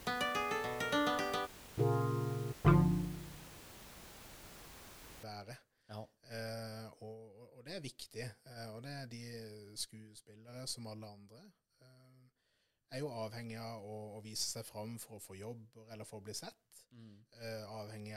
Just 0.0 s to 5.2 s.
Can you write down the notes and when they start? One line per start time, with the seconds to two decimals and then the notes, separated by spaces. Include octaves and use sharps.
0.07 B3
0.21 D5
0.35 G#4
0.51 A4
0.64 B2
0.80 A#4
0.92 D4
1.07 B3
1.19 G4
1.33 B3
1.78 A#2 C#3 F4 G#4 A#4
2.65 G#1 D3 F3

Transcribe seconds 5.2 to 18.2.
være? ja. Eh, og, og- det er viktig. Eh, og det er de skuespillere som alle andre. Er jo avhengig av å, å vise seg fram for å få jobber eller for å bli sett. Mm. Avhengig